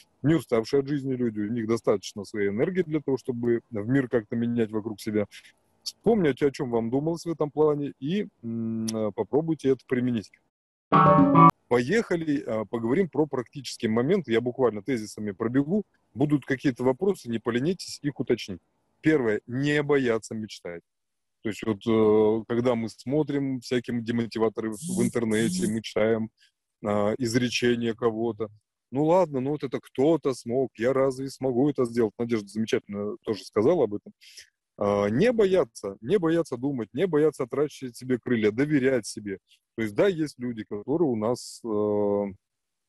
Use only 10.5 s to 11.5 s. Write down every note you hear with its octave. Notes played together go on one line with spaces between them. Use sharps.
D3 D#3 F#3
D5
C#4
E3 F#4